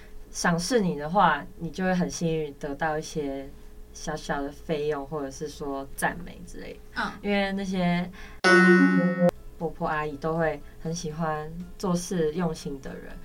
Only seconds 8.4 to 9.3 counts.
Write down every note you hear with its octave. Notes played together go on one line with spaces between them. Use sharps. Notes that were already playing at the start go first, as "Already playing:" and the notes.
F#3 F4
F4
C#4
F3
F3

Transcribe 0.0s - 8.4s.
赏识你的话，你就会很幸运得到一些小小的费用，或者是说赞美之类的。嗯，因为那些